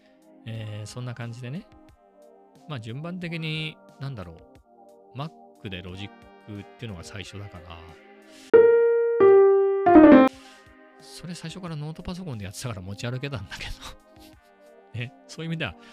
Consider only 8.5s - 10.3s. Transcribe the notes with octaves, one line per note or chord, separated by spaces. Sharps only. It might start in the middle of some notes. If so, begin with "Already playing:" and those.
A#4
G4
F4
D#4
D4
C4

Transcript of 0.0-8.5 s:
えー、そんな感じでね。まあ順番的に、なんだろう。Mac でロジッ クっていうのが最初だから、